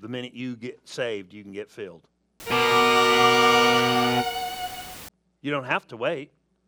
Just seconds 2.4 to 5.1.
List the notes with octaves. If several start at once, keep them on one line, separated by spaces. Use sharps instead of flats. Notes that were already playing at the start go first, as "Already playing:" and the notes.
B2 A#4 F#5 D6